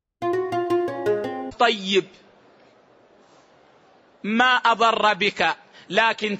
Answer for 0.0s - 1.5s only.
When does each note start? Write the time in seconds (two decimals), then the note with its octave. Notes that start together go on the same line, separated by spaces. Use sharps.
0.22 F4
0.33 F#4
0.52 F4
0.70 F4
0.88 C#4
1.06 G#3
1.24 C4